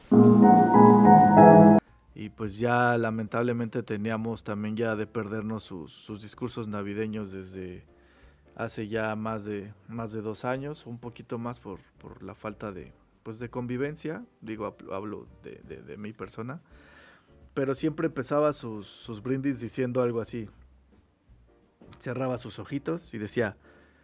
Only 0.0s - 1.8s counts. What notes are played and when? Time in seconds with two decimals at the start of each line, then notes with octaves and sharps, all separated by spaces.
0.11 A#2 G#3
0.42 A#1 F#5 A#5
0.74 A#2 G#3 G#5 B5
1.05 G#1 F#5 A#5
1.37 G#2 E3 E5 G#5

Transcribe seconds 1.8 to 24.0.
Y pues ya lamentablemente teníamos también ya de perdernos sus, sus discursos navideños desde hace ya más de, más de dos años, un poquito más por, por la falta de, pues de convivencia, digo, hablo- de- de mi persona. pero siempre empezaba sus, sus brindis diciendo algo así. Cerraba sus ojitos y decía,